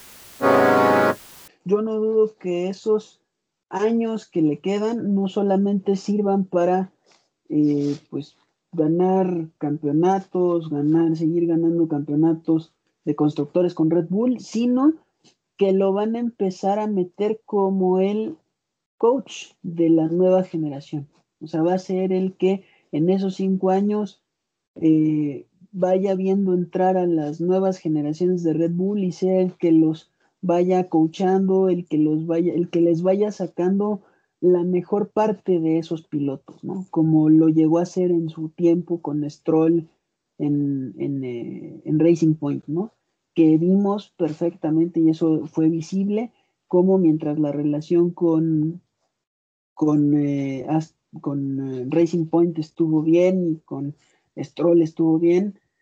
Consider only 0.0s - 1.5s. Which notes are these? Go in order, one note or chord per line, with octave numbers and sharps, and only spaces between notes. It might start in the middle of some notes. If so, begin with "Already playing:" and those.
G#2 C3 F#3 G#3 B3 C#4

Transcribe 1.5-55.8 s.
yo no dudo que esos años que le quedan no solamente sirvan para eh, pues ganar campeonatos, ganar, seguir ganando campeonatos de constructores con Red Bull, sino que lo van a empezar a meter como el coach de la nueva generación. O sea, va a ser el que en esos cinco años eh, vaya viendo entrar a las nuevas generaciones de Red Bull y sea el que los vaya coachando, el que los vaya, el que les vaya sacando la mejor parte de esos pilotos, ¿no? Como lo llegó a hacer en su tiempo con Stroll en, en, eh, en Racing Point, ¿no? Que vimos perfectamente y eso fue visible, como mientras la relación con, con, eh, con eh, Racing Point estuvo bien y con Stroll estuvo bien,